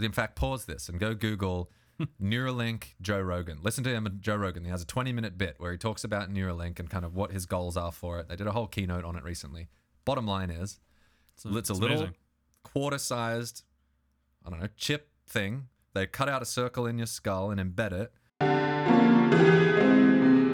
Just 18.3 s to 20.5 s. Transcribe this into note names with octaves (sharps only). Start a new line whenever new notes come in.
D3 G4
F3 A#3 C#4
E3 G#4
G4
G#4
G#3 C4
C3